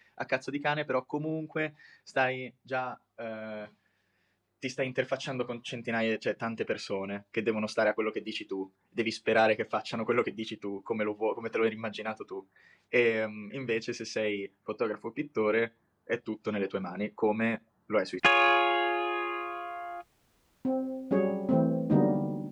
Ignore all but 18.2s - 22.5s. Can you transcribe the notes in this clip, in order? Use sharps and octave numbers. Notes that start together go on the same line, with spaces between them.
F4 G#4 C#5
C4
F#3 G3 C#4 G#4 C#5
E3 A3 C4
D3 F#3 G3 A#3 B3 D#4